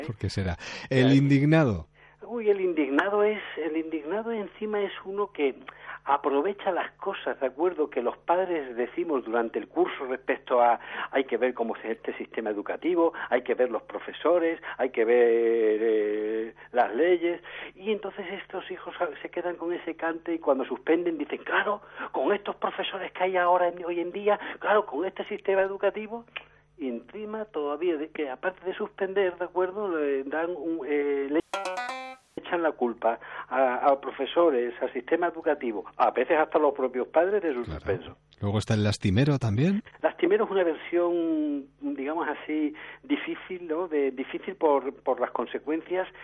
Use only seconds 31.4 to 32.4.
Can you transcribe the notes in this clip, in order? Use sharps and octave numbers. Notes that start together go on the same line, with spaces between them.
G3
F#3
B3
C4